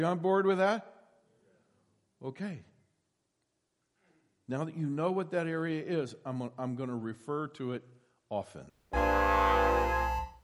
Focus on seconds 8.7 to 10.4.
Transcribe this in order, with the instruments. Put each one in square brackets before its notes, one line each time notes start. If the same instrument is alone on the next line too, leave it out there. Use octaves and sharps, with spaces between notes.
[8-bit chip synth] B1 A5 [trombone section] G2 [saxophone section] A#2 C5 [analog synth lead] G#5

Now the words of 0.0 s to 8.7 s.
you on board with that? Okay. Now that you know what that area is, I'm, I'm going to refer to it often.